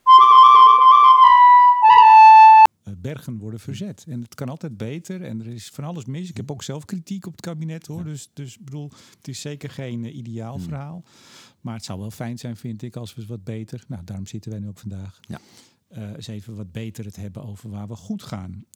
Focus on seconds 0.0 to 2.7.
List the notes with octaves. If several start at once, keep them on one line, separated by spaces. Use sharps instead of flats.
C6
D6
C6
D6
C6
D6
C6
D6
C6
C6
B5
A5
B5
A5